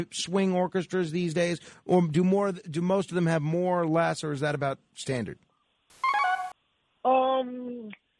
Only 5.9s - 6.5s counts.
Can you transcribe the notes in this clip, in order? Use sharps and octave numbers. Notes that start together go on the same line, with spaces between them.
C6
C#6
G#5
C#6
F#5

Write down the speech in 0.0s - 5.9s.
swing orchestras these days, or do more? Do most of them have more or less, or is that about standard?